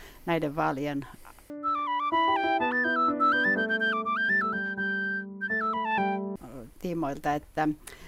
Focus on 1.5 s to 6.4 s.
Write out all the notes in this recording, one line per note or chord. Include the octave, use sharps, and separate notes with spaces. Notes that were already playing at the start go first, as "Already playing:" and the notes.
Already playing: D4
E6
D6
B5
D6
E4 B5
G4
G5
E4
B3 A5
A6
E4 G6
E6
D4
E6
B3 G6
G3 A6
A3 G6
G6
G6
D6
A3 D6
G6
G3 A6
A3 E6
G3 G6
G3 G6
G6
A3 A6
E6
A3 B5
A5
G3 G5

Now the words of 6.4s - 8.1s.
tiimoilta, että